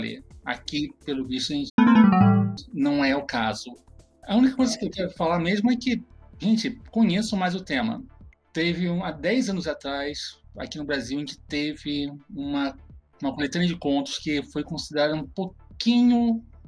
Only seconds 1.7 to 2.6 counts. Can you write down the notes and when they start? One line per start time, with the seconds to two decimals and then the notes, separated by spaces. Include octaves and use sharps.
1.78 A3 B3
1.87 A#3 C4
1.95 A3 B3
2.04 G3
2.12 F#3
2.21 A2 E3 G3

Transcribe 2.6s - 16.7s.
não é o caso. A única coisa que eu quero falar mesmo é que gente conheço mais o tema teve um, há 10 anos atrás aqui no Brasil a gente teve uma uma coletânea de contos que foi considerada um pouquinho,